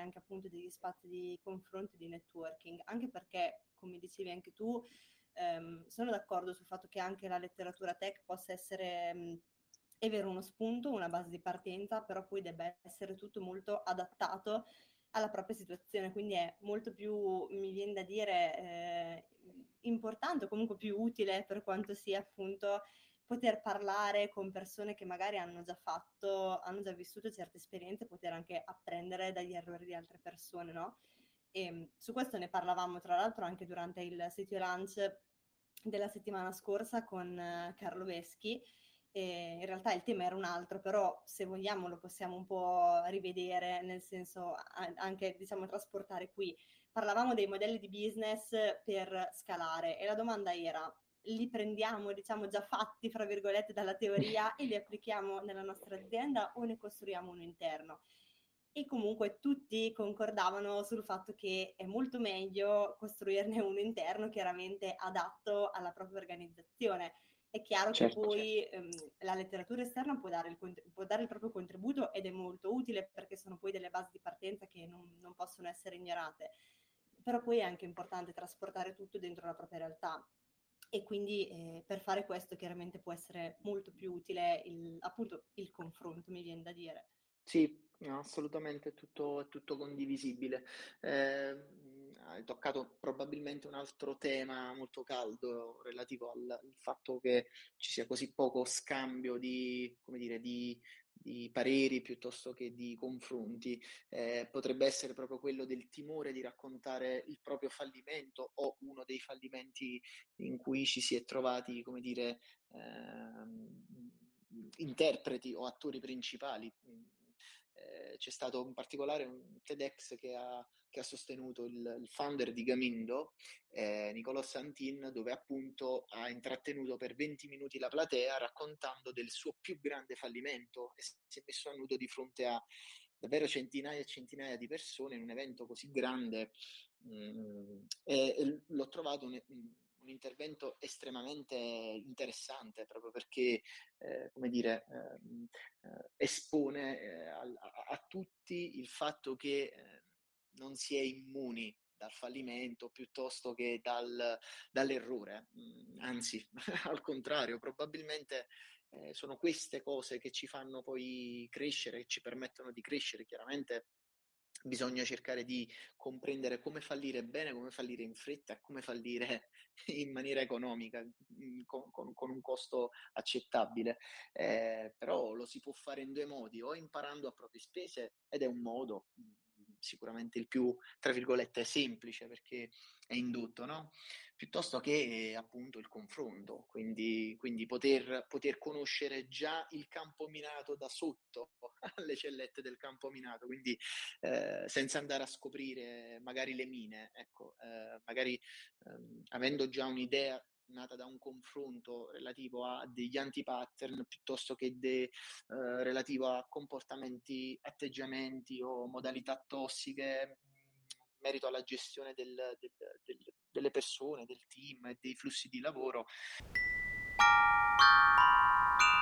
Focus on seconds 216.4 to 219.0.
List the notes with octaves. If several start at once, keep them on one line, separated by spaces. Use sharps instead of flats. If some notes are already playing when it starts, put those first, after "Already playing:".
B6
G#5 A#5 D6 F6 A#6 D7
C#6 D#6 F6 G6 A6
B5 C6
D#6 F#6 D7 E7 F7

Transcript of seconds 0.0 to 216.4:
anche appunto degli spazi di confronto e di networking. Anche perché come dicevi anche tu ehm, sono d'accordo sul fatto che anche la letteratura tech possa essere mh, è vero uno spunto, una base di partenza, però poi deve essere tutto molto adattato alla propria situazione, quindi è molto più, mi viene da dire, eh, importante o comunque più utile per quanto sia appunto poter parlare con persone che magari hanno già fatto, hanno già vissuto certe esperienze, poter anche apprendere dagli errori di altre persone, no? E su questo ne parlavamo tra l'altro anche durante il sito lunch della settimana scorsa con uh, Carlo Veschi, e in realtà il tema era un altro, però se vogliamo lo possiamo un po' rivedere, nel senso anche diciamo trasportare qui. Parlavamo dei modelli di business per scalare e la domanda era li prendiamo diciamo già fatti fra virgolette dalla teoria e li applichiamo nella nostra azienda o ne costruiamo uno interno? E comunque tutti concordavano sul fatto che è molto meglio costruirne uno interno chiaramente adatto alla propria organizzazione è chiaro certo, che poi certo. ehm, la letteratura esterna può dare, il, può dare, il, proprio contributo ed è molto utile perché sono poi delle basi di partenza che non, non possono essere ignorate, però poi è anche importante trasportare tutto dentro la propria realtà e quindi eh, per fare questo chiaramente può essere molto più utile il, appunto il confronto, mi viene da dire. Sì, assolutamente, è tutto, è tutto condivisibile. Eh, hai toccato probabilmente un altro tema molto caldo relativo al, al, fatto che ci sia così poco scambio di, dire, di, di pareri piuttosto che di confronti. Eh, potrebbe essere proprio quello del timore di raccontare il proprio fallimento o uno dei fallimenti in cui ci si è trovati, come dire, eh, interpreti o attori principali eh, c'è stato in particolare un TEDx che ha, che ha sostenuto il, il, founder di Gamindo, eh, Nicolò Santin, dove appunto ha intrattenuto per 20 minuti la platea raccontando del suo più grande fallimento e si è messo a nudo di fronte a davvero centinaia e centinaia di persone in un evento così grande. Mh, mm, e, e, l'ho trovato un intervento estremamente interessante proprio perché, eh, come dire, ehm, eh, espone eh, a, a, tutti il fatto che eh, non si è immuni dal fallimento piuttosto che dal, dall'errore, mm, anzi al contrario, probabilmente eh, sono queste cose che ci fanno poi crescere, che ci permettono di crescere. Chiaramente bisogna cercare di comprendere come fallire bene, come fallire in fretta e come fallire in maniera economica, mm, con, con, con un costo accettabile. Eh, però lo si può fare in due modi, o imparando a proprie spese, ed è un modo, mm, sicuramente il più, tra virgolette, semplice perché è indotto, no? Piuttosto che appunto il confronto, quindi, quindi poter, poter, conoscere già il campo minato da sotto alle cellette del campo minato, quindi eh, senza andare a scoprire magari le mine, ecco, eh, magari ehm, avendo già un'idea nata da un confronto relativo a degli anti-pattern piuttosto che de, eh, relativo a comportamenti, atteggiamenti o modalità tossiche merito alla gestione del, del, del, delle persone, del team e dei flussi di lavoro,